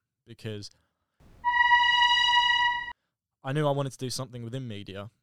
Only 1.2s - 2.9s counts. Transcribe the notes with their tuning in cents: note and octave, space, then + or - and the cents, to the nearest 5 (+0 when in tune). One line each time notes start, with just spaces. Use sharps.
B5 -40